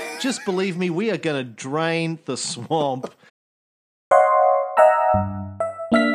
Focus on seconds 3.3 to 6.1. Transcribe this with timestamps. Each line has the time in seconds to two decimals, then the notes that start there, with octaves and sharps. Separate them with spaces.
4.11 C#5 D#5 F5 F#5 C6
4.77 D#5 E5 F#5 G#5 A#5 E6
5.14 G2
5.60 E5
5.92 A#3 D4 E5 F6 B6